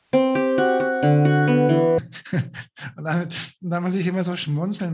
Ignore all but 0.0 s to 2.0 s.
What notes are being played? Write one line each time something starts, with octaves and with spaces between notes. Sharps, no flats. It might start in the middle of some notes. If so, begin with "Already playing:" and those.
C4
G4
F#4
F#4
D3
F#4
B3
E3